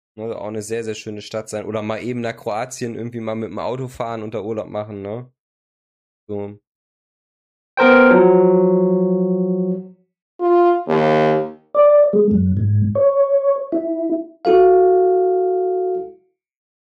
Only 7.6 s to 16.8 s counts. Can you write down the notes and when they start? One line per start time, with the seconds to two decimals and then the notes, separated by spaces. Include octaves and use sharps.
7.77 B3 A#4 C5 G5
8.10 F3 F#3
10.40 F4
10.88 D#2
11.75 D5
12.13 G#3
12.31 F#2
12.57 G#2
12.95 C#5
13.72 E4
14.45 E4 F#4 A4 F5